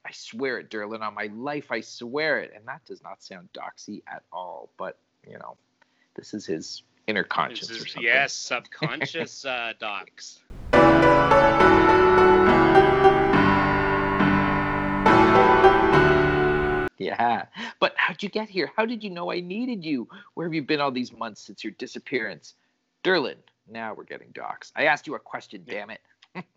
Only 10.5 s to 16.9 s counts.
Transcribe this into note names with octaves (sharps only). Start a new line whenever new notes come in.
D2 C#3 E3 B4 D5
B4 D5
A4 C#5
G1 G2 E3 F#4 A4
F#4 A4
F#4 A4
C#2 C#3 E3
G4
G4
G1 G2 D3
G1 G2 D3
B1 A2 E3 F#4 A4
G4 B4
G4
D2 D3 F#4